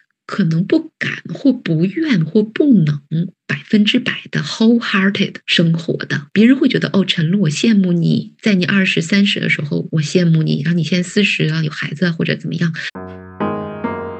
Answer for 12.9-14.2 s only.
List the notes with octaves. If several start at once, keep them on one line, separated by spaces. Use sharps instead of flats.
F#2
D#3 G#3
F#2 A#3